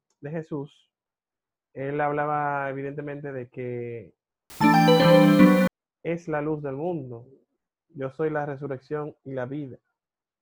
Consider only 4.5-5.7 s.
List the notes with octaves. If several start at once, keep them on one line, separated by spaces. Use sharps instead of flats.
E3 A3 D4 A5
G5
B4
E3 G3 D4 C5
F#3 B3 D4